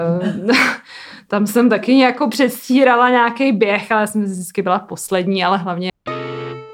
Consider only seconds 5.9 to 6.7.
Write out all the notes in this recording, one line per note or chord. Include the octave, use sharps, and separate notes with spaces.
C3 F4 G#4 A4 D#5 A#6 C#7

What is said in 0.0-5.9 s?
uh, tam jsem taky jako předstírala nějaký běh, ale jsem vždycky byla poslední, ale hlavně